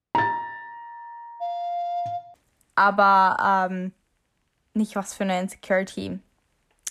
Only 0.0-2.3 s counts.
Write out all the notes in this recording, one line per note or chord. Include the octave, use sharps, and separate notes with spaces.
A#5 A6
F5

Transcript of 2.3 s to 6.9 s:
aber ähm, nicht, was für eine Insecurity